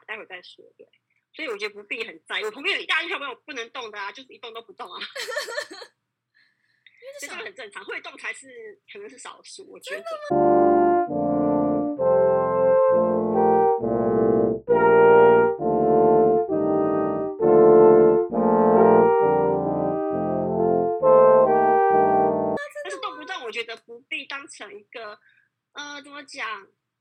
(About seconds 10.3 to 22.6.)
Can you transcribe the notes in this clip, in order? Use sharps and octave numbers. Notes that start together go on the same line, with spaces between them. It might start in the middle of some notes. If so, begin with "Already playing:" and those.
Already playing: D2 D3 G3 D4 F4
F2 D3 F3 A3 A#3 D4
F2 C3 G3 A4 C5
A#1 A#2 F3 A3
G4 A#4
C2 A#2 A3
A#1 A#2 A3 G4 A#4
D#2 D3 F3 A3 F4 A4
A1 G2 D#3 A3 D#4 G4
D#2 D3 F3 A3 F4 A4
A#1 A#2 F3 A3
G4 A#4
F2 D3 G3
D#4 G4
F2 C3 F3 A3
F4 A4
D#2 D#3 A3 A4 C5
G4 A#4
G2 D#3 A3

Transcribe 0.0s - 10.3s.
待会再说，对。所以我觉得不必很在意。我旁边有一大堆小朋友不能动的啊，就是一动都不动啊。这个很正常，会动才是可能是少数，我觉得。